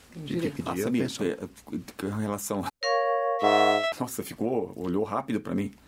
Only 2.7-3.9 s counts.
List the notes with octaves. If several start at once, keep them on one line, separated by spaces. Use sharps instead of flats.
A#4 C#5 F5 C#6
G#2 E5 F#5